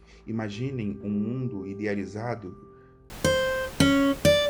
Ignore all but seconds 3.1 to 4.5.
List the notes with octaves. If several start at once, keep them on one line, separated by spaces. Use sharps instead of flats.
C5
C#4
D5